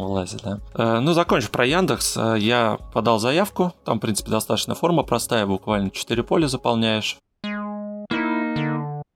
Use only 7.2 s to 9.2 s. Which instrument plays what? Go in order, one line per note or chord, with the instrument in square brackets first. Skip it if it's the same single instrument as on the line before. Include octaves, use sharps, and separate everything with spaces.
[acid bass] G#3
[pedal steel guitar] A#3 D#4 [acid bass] E4
[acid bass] D3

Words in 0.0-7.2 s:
вылазит, да. Э, ну, закончив про Яндекс, э, я подал заявку. Там, в принципе, достаточно форма простая, буквально 4 поля заполняешь,